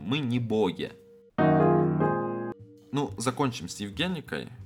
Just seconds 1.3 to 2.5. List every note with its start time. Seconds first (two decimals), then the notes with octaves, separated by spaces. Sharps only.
1.38 F#2 D#3 A#3 D#4 F#4
1.60 F4 G#4
2.00 A#2 G#3 C4 G#4 C5